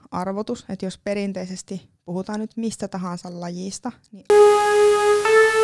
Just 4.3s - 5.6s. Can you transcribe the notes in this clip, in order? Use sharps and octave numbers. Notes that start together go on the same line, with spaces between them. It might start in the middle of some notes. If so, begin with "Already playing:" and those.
Already playing: G#4
A4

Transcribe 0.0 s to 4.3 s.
arvotus, että jos perinteisesti puhutaan nyt mistä tahansa lajista, niin